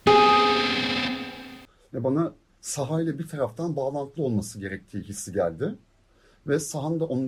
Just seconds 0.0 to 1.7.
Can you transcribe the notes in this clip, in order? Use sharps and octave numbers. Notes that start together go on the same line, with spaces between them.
B3 C4 G#4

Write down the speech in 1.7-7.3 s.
Ve bana sahayla bir taraftan bağlantılı olması gerektiği hissi geldi. Ve sahanın da 10.